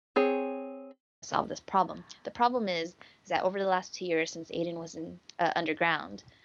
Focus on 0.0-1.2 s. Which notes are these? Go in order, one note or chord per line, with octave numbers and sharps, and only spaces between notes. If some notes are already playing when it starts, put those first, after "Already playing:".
C4 G#4 C#5